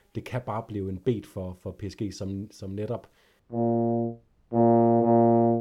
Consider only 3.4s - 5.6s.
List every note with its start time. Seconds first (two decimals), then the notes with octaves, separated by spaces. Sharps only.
3.52 A#2
4.53 A#2
5.02 A#2